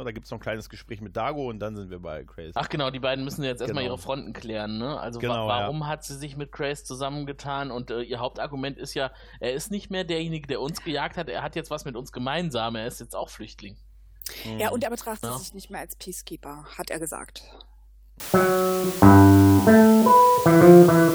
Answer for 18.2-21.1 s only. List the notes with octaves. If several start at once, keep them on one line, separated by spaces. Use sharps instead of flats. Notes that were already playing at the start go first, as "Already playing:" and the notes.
F#3
G2
A3
B4
E3
F3
E3